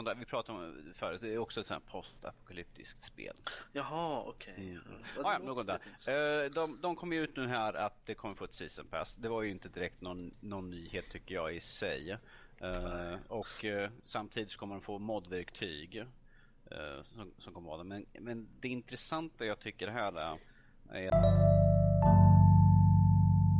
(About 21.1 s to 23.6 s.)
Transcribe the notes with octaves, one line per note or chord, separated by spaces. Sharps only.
G1 G2 D3 F3 E5
D5
E5
A1 G2 D3 F3 A3 A5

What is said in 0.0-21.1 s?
där, vi pratade om det förut, det är också ett sånt här postapokalyptiskt spel. Jaha, okej. Mm. Ja, Ah, ja, låter där. Eh, de, de kom ju ut nu här att det kommer få ett season pass. Det var ju inte direkt någon, någon nyhet tycker jag i sig. Eh, och eh, samtidigt så kommer de få modverktyg som, som kommer vara där. Men, men det intressanta jag tycker här är,